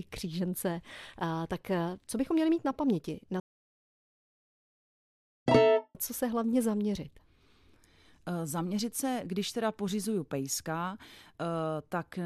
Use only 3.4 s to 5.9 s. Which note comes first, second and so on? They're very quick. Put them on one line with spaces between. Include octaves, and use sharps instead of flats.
E5 A#5 A4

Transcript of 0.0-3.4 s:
i křížence, tak eh, co bychom měli mít na paměti? Na